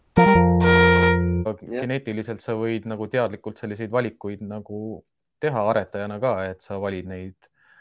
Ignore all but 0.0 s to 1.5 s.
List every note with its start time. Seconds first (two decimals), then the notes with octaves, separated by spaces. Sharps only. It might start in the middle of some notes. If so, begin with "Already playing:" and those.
0.17 F3 A#4
0.26 G3
0.35 F2 F3
0.64 A#4